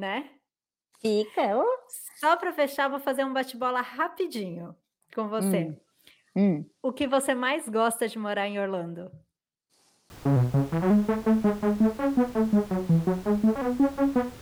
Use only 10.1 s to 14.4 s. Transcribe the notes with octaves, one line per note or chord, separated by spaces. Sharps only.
C#3
B2
C#3
E3
F#3
G#3
A3
A3
G#3
G#3
A3
C#4
B3
A3
G#3
F#3
E3
F#3
G#3
A3
C#4
B3
C#4
C#4
B3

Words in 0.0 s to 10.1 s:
né? Fica. Uh. Só para fechar, vou fazer um bate-bola rapidinho com você. Hum. Hum. O que você mais gosta de morar em Orlando?